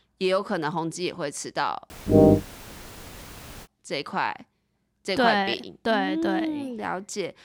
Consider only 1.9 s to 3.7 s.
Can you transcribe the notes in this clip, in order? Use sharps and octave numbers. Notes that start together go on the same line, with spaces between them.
G#1 G2 D#3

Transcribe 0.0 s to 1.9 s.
也有可能宏基也会吃到